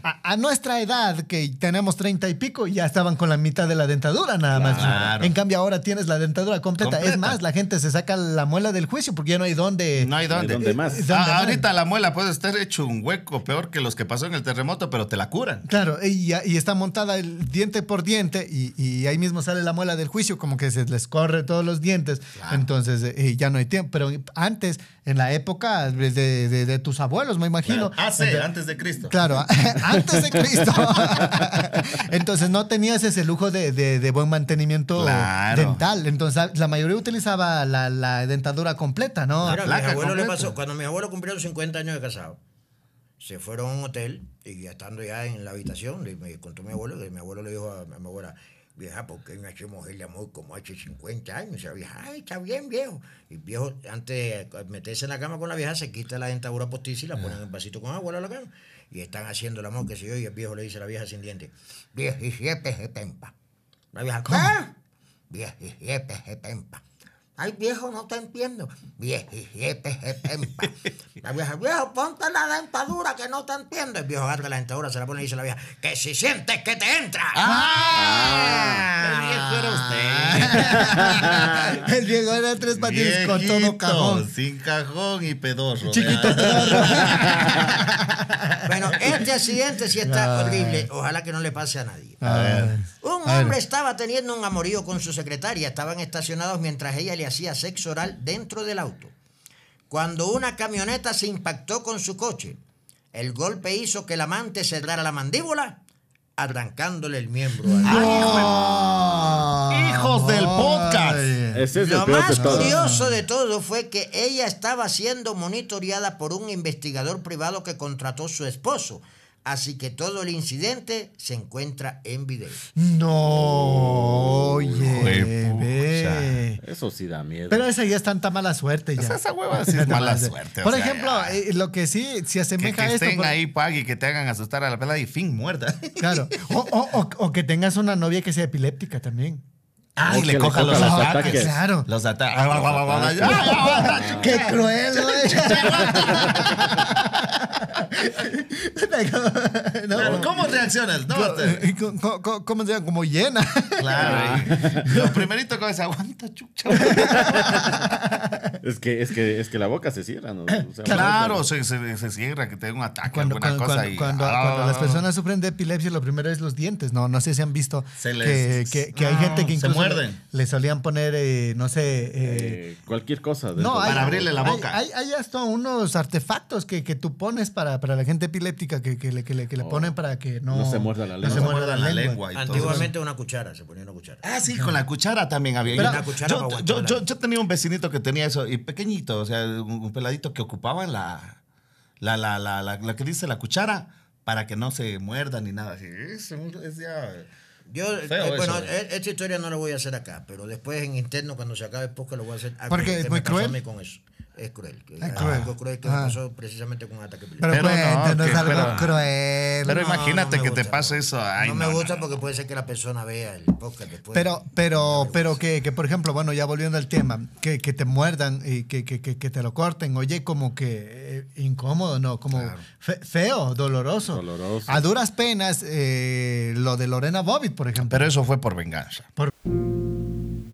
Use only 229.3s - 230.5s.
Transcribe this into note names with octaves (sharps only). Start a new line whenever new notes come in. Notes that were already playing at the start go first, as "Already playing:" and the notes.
A1 A#2 F3